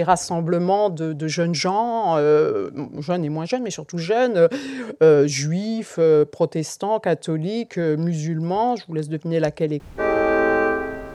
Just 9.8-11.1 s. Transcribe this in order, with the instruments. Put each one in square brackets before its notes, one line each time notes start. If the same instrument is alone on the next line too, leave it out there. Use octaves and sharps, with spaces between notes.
[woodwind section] A2 G#3 C4 G4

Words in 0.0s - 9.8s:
rassemblements de, jeunes gens, euh, jeunes et moins jeunes, mais surtout jeunes, euh, juifs, euh, protestants, catholiques, musulmans. Je vous laisse deviner laquelle est